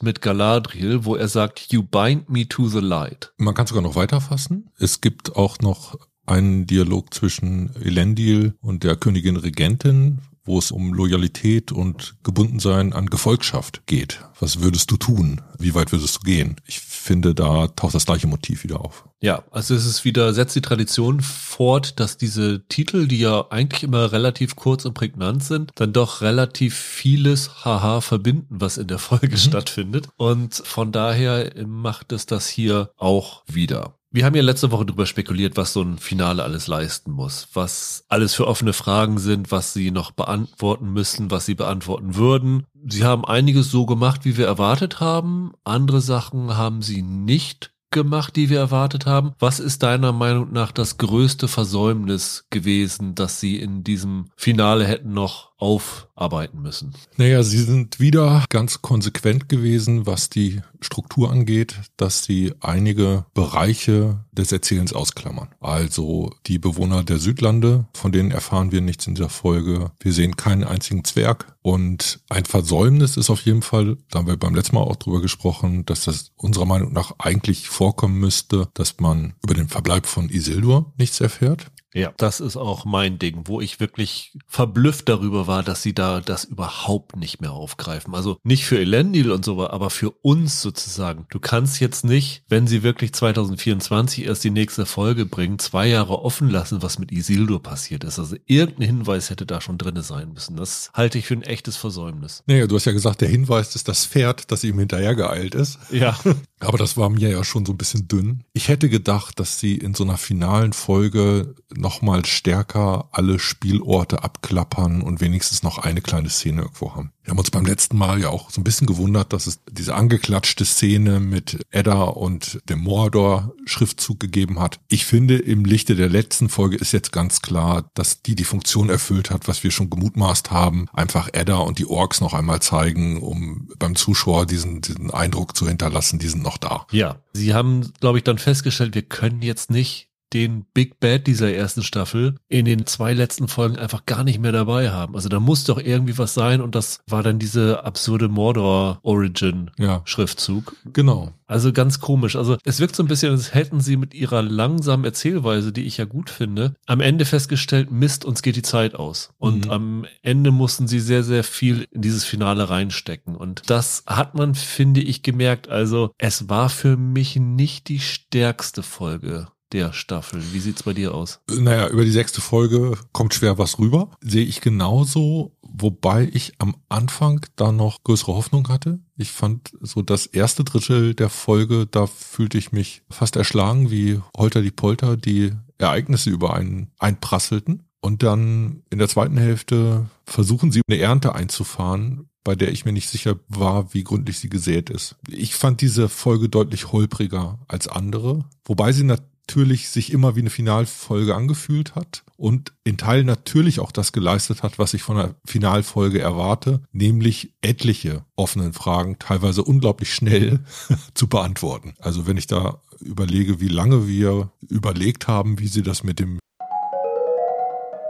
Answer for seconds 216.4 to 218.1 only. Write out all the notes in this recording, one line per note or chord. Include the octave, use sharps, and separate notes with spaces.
F#5
G#5
F#5
C#5
A#4
B4
D#5
F5
F#5
F#5
F#5
D#5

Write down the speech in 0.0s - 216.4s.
mit Galadriel, wo er sagt, you bind me to the light. Man kann sogar noch weiterfassen. Es gibt auch noch einen Dialog zwischen Elendil und der Königin Regentin, wo es um Loyalität und Gebundensein an Gefolgschaft geht. Was würdest du tun? Wie weit würdest du gehen? Ich finde, da taucht das gleiche Motiv wieder auf. Ja, also es ist wieder, setzt die Tradition fort, dass diese Titel, die ja eigentlich immer relativ kurz und prägnant sind, dann doch relativ vieles haha verbinden, was in der Folge mhm. stattfindet. Und von daher macht es das hier auch wieder. Wir haben ja letzte Woche darüber spekuliert, was so ein Finale alles leisten muss, was alles für offene Fragen sind, was sie noch beantworten müssen, was sie beantworten würden. Sie haben einiges so gemacht, wie wir erwartet haben. Andere Sachen haben sie nicht gemacht, die wir erwartet haben. Was ist deiner Meinung nach das größte Versäumnis gewesen, dass sie in diesem Finale hätten noch aufarbeiten müssen. Naja, sie sind wieder ganz konsequent gewesen, was die Struktur angeht, dass sie einige Bereiche des Erzählens ausklammern. Also die Bewohner der Südlande, von denen erfahren wir nichts in dieser Folge. Wir sehen keinen einzigen Zwerg. Und ein Versäumnis ist auf jeden Fall, da haben wir beim letzten Mal auch drüber gesprochen, dass das unserer Meinung nach eigentlich vorkommen müsste, dass man über den Verbleib von Isildur nichts erfährt. Ja, das ist auch mein Ding, wo ich wirklich verblüfft darüber war, dass sie da das überhaupt nicht mehr aufgreifen. Also nicht für Elendil und so, aber für uns sozusagen. Du kannst jetzt nicht, wenn sie wirklich 2024 erst die nächste Folge bringen, zwei Jahre offen lassen, was mit Isildur passiert ist. Also irgendein Hinweis hätte da schon drinne sein müssen. Das halte ich für ein echtes Versäumnis. Naja, du hast ja gesagt, der Hinweis ist das Pferd, das ihm hinterhergeeilt ist. Ja. Aber das war mir ja schon so ein bisschen dünn. Ich hätte gedacht, dass sie in so einer finalen Folge nochmal stärker alle Spielorte abklappern und wenigstens noch eine kleine Szene irgendwo haben. Wir haben uns beim letzten Mal ja auch so ein bisschen gewundert, dass es diese angeklatschte Szene mit Edda und dem Mordor-Schriftzug gegeben hat. Ich finde, im Lichte der letzten Folge ist jetzt ganz klar, dass die die Funktion erfüllt hat, was wir schon gemutmaßt haben. Einfach Edda und die Orks noch einmal zeigen, um beim Zuschauer diesen, diesen Eindruck zu hinterlassen, die sind noch da. Ja, sie haben, glaube ich, dann festgestellt, wir können jetzt nicht den Big Bad dieser ersten Staffel in den zwei letzten Folgen einfach gar nicht mehr dabei haben. Also da muss doch irgendwie was sein und das war dann diese absurde Mordor Origin Ja. Schriftzug. Genau. Also ganz komisch. Also es wirkt so ein bisschen, als hätten sie mit ihrer langsamen Erzählweise, die ich ja gut finde, am Ende festgestellt, Mist, uns geht die Zeit aus. Und Mhm. am Ende mussten sie sehr, sehr viel in dieses Finale reinstecken. Und das hat man, finde ich, gemerkt. Also es war für mich nicht die stärkste Folge der Staffel. Wie sieht's bei dir aus? Naja, über die sechste Folge kommt schwer was rüber. Sehe ich genauso, wobei ich am Anfang da noch größere Hoffnung hatte. Ich fand so das erste Drittel der Folge, da fühlte ich mich fast erschlagen, wie Holter die Polter die Ereignisse über einen einprasselten. Und dann in der zweiten Hälfte versuchen sie eine Ernte einzufahren, bei der ich mir nicht sicher war, wie gründlich sie gesät ist. Ich fand diese Folge deutlich holpriger als andere, wobei sie natürlich sich immer wie eine Finalfolge angefühlt hat und in Teilen natürlich auch das geleistet hat, was ich von einer Finalfolge erwarte, nämlich etliche offenen Fragen teilweise unglaublich schnell zu beantworten. Also wenn ich da überlege, wie lange wir überlegt haben, wie sie das mit dem